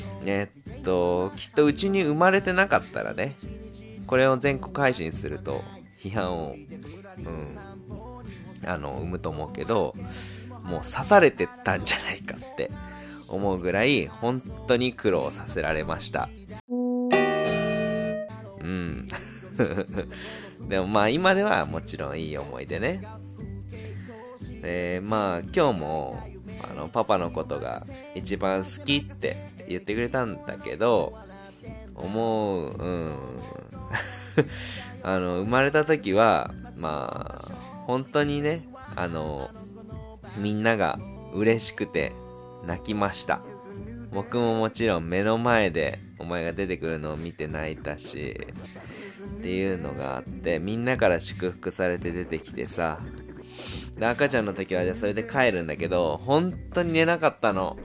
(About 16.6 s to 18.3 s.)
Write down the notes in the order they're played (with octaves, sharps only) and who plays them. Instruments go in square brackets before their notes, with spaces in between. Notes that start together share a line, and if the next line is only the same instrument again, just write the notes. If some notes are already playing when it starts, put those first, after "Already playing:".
[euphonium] B3
[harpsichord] D#2 D#3 F#4 [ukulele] G4 [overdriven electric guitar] D#5
[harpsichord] B1 E3 B4 [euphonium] A3